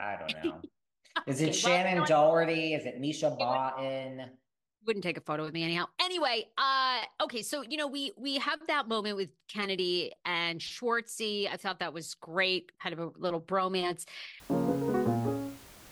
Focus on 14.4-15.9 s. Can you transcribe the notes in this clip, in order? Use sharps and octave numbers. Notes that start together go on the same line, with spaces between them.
C#3 F3 A#3 C#5
C#3 B4
A#4
G#3 B3
F#4
A#2 F4
C#4 G#4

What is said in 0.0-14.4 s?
I don't know. Is it well, Shannen know? Doherty? Is it Mischa Barton? Wouldn't take a photo with me anyhow. Anyway, uh okay, so you know, we we have that moment with Kennedy and Schwartzy. I thought that was great, kind of a little bromance.